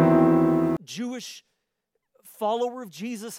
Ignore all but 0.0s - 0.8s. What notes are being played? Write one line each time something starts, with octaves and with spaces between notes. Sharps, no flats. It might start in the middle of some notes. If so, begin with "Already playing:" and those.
Already playing: E2 D#3 E3 F#3 C4 E4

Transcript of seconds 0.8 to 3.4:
Jewish follower of Jesus,